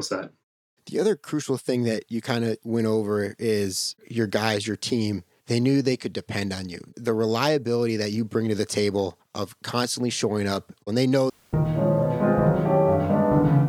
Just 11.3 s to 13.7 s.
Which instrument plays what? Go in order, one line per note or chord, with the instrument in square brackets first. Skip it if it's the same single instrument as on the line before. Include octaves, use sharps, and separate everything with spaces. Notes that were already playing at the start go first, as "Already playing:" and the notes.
[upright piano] A#2 [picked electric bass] D#3
[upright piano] F3 G#3 C#4 E4
B2
G#3 C4 F4 G#4
[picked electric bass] E3
[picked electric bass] D#3 [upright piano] F#3
[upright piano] A3 C#4 E4 G4
G2
D#3 G#3 B3 D4
[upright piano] E2 [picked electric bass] D3
[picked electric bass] C#3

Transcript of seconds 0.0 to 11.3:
set. The other crucial thing that you kind of went over is your guys, your team. They knew they could depend on you. The reliability that you bring to the table of constantly showing up when they know